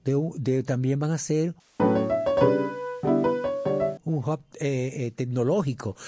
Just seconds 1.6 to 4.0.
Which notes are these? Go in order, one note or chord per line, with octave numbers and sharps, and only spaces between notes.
A2 F#3 A3 C#4 B4
C#5
E5
C#5
C#5
C#3 G3 D4 B4
D3 G3 B3 E4
B4
C#5
D3 G3 D4 C#5
E5